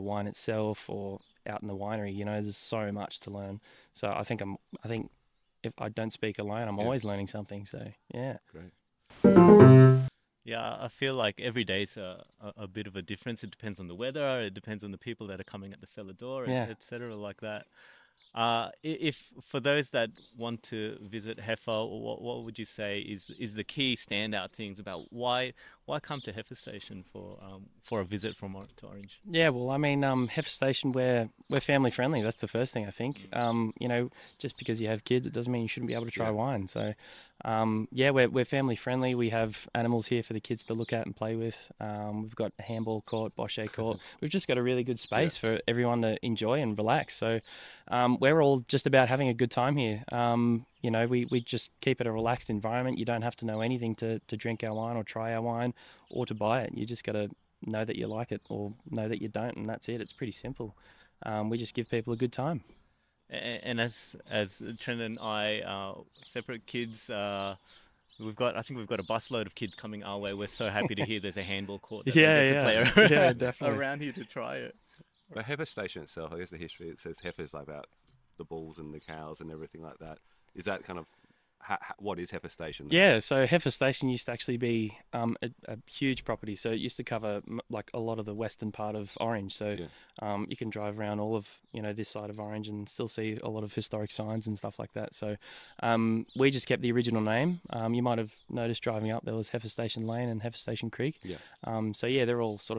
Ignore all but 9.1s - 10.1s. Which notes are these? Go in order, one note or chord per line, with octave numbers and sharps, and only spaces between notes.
G3
F3
G#3
C3